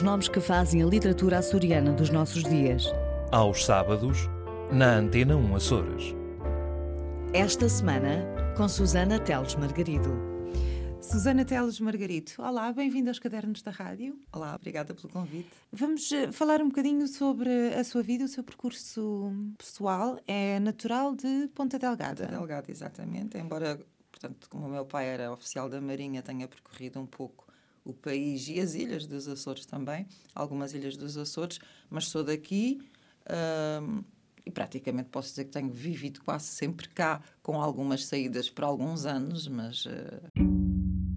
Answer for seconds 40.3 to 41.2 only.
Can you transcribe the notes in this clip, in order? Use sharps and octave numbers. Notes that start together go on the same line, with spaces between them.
F1 C2 F#3 D4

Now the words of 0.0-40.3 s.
nomes que fazem a literatura açoriana dos nossos dias. Aos sábados, na Antena 1 Açores. Esta semana, com Susana Teles Margarido. Susana Teles Margarito, olá, bem-vinda aos Cadernos da Rádio. Olá, obrigada pelo convite. Vamos eh, falar um bocadinho sobre a sua vida, o seu percurso pessoal. É natural de Ponta Delgada. Ponta Delgada, exatamente. Embora, portanto, como o meu pai era oficial da Marinha, tenha percorrido um pouco o país e as ilhas dos Açores também, algumas ilhas dos Açores, mas sou daqui. Hum, e praticamente posso dizer que tenho vivido quase sempre cá, com algumas saídas por alguns anos, mas uh,